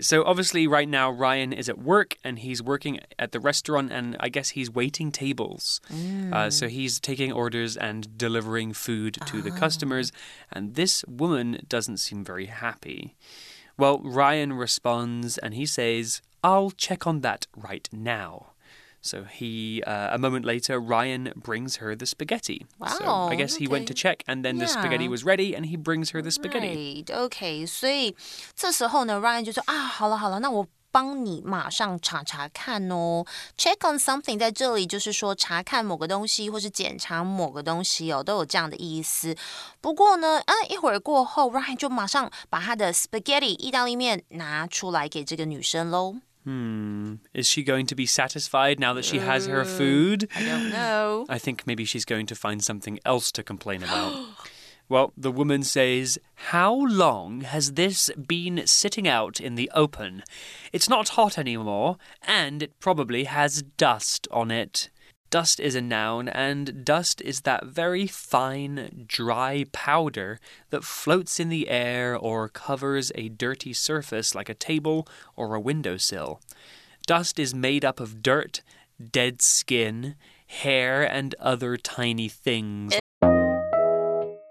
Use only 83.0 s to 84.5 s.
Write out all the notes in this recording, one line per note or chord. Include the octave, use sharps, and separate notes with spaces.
F2 D#3 C4 D#5
E3 B3 G#4 E5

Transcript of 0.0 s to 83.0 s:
So obviously right now Ryan is at work and he's working at the restaurant and I guess he's waiting tables. Uh, so he's taking orders and delivering food to the customers and this woman doesn't seem very happy. Well, Ryan responds and he says, "I'll check on that right now." So he, uh, a moment later, Ryan brings her the spaghetti. so Wow, I guess he went to okay. check, and then the spaghetti Yeah. was ready, and he brings her the spaghetti. Right, OK，所以 这时候呢，Ryan 就说啊，好了好了，那我帮你马上查查看哦。Check on something 在这里就是说查看某个东西，或是检查某个东西哦，都有这样的意思。不过呢，啊，一会儿过后，Ryan 就马上把他的 spaghetti 意大利面拿出来给这个女生喽。Hmm. Is she going to be satisfied now that she has her food? I don't know. I think maybe she's going to find something else to complain about. well, the woman says, How long has this been sitting out in the open? It's not hot anymore, and it probably has dust on it. Dust is a noun, and dust is that very fine, dry powder that floats in the air or covers a dirty surface like a table or a windowsill. Dust is made up of dirt, dead skin, hair, and other tiny things Ew.